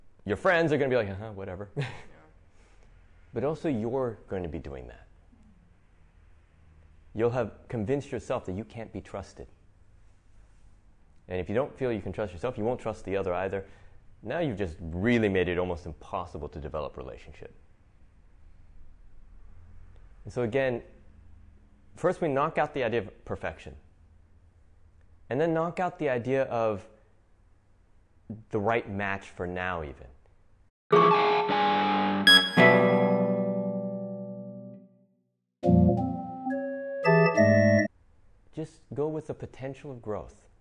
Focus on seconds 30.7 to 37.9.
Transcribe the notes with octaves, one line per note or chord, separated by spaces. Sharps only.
E3 F3 E4 G#4 C#6
F5 G#5 A5
G2 D5 G#5
F#2 G#6
B2 F#3 G3 B4 E5
F2 A#2 F3 G3 A#3
C4
C#5
E3 G4 G#4 E5 A5 A6
G#2 G#3 A3 D5 E5 A#6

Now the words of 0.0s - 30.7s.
your friends are going to be like, uh-huh, whatever. but also, you're going to be doing that. You'll have convinced yourself that you can't be trusted. And if you don't feel you can trust yourself, you won't trust the other either now you've just really made it almost impossible to develop relationship. And so again, first we knock out the idea of perfection. And then knock out the idea of the right match for now, even.